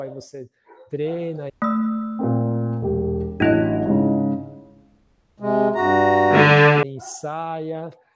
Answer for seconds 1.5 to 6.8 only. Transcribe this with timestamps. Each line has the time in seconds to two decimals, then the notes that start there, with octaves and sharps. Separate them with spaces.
1.62 A3 E6
2.19 A#2 A#3 C4
2.82 E1 G4
3.40 A1 F#3 D4 E4 D#5
3.86 G#2 C#3
5.40 C3 G#3
5.75 G2 F#4 A#5
6.33 D3